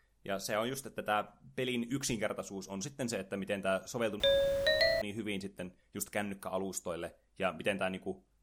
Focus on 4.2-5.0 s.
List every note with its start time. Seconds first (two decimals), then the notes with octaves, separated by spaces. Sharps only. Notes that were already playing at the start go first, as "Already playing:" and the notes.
4.24 C#5
4.67 D#5
4.81 E5